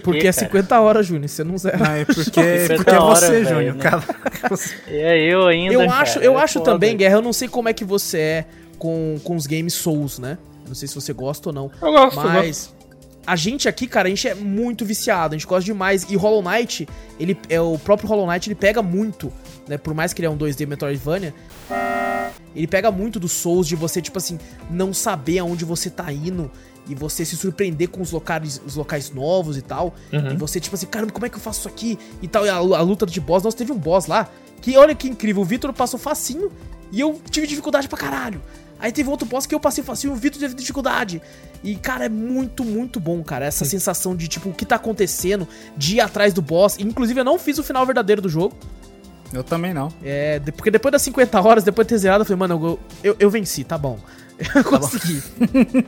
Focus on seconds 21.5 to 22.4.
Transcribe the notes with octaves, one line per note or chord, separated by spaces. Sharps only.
G3 G#3 B3 C4 D#5 F5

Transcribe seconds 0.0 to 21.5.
Porque é cara. 50 horas, Júnior. Você não zera. Não, é porque, 50 porque é você, velho, Júnior, né? cara. É eu ainda. Eu cara, acho, eu é acho foda. também, Guerra, eu não sei como é que você é com, com os games Souls, né? Eu não sei se você gosta ou não. Eu gosto, eu gosto. Mas a gente aqui, cara, a gente é muito viciado, a gente gosta demais. E Hollow Knight, ele é o próprio Hollow Knight, ele pega muito, né? Por mais que ele é um 2D Metroidvania,